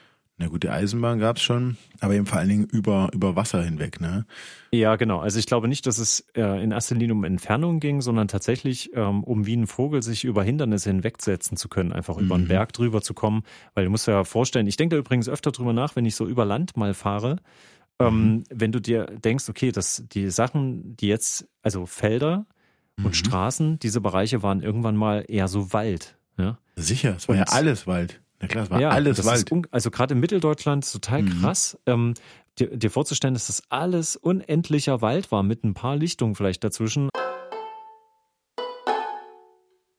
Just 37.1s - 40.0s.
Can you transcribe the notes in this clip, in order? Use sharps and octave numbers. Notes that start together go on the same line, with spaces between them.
F#3 C5
A4
B4
F#4 A4 G#5